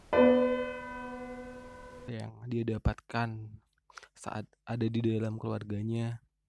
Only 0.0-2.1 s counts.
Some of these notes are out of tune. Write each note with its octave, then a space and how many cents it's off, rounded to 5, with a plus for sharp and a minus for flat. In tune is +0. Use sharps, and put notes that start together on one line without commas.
B3 +0 B4 +40 D5 +0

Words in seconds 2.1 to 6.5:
yang dia dapatkan saat ada di dalam keluarganya